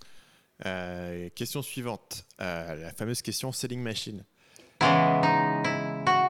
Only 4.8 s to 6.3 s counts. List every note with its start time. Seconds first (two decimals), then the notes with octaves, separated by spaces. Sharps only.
4.81 C#3 E3 G#3 B3 E4
5.23 D#4
5.64 E4
6.07 F#4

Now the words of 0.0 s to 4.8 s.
Euh, question suivante, euh, la fameuse question selling machine.